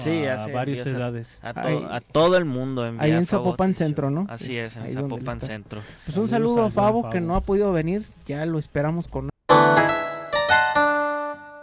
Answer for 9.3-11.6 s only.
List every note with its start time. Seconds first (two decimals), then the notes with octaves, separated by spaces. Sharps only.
9.49 D3 E3 A3 B3
9.77 D#4 E4 G#4
9.89 E5
10.33 D5 A#5
10.49 D#5 F#5 A5 C6
10.76 D4